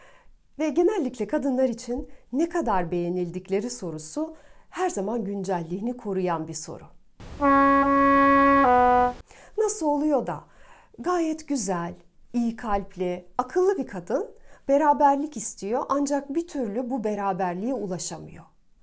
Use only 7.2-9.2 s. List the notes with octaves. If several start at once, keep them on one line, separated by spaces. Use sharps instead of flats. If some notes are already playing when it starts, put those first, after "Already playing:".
C#4
C#4
B3